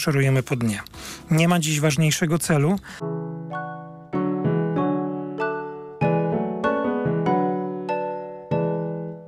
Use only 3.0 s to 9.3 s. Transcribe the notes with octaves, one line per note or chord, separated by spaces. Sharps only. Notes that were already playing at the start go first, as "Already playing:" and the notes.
Already playing: C#3 E3 E5 A5 C#6 E6
D5 F#5 A5 C#6 F#6
D3 F#3 F#5 C#6 E6
E3 G#3
D3 F#3 C#5 G#5 C#6
A4 E5 A5 D6 F#6
E3 G#3 B4 D5 G#5
F#3 A3
A3 C#4 B4 D5 A5 C#6 F#6
G#3 B3
E3 G#3
D3 F#3 B4 F#5 B5
B4 D5 A5
E3 G#3 B4 D5 A5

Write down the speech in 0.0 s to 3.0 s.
szorujemy po dnie. Nie ma dziś ważniejszego celu,